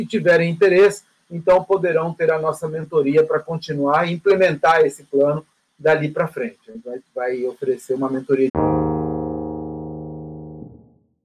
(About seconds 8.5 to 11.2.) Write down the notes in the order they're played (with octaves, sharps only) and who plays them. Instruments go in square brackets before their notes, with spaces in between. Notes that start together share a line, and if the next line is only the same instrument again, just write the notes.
[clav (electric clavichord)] D#2 G#2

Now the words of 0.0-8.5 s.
e tiverem interesse, então poderão ter a nossa mentoria para continuar e implementar esse plano dali para frente. A gente vai, vai, oferecer uma mentoria